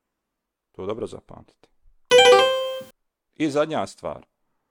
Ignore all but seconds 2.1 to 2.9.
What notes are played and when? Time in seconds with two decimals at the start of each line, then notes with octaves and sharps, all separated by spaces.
2.11 B4
2.18 G5
2.25 B4
2.32 G4
2.39 C5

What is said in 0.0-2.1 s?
To dobro zapamtite.